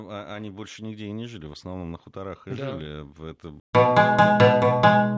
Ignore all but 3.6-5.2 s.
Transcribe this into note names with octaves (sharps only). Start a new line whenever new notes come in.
B2
G#3
G#3
B2
B2
G#3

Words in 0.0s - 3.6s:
а, они больше нигде и не жили, в основном на хуторах и да. жили. Это,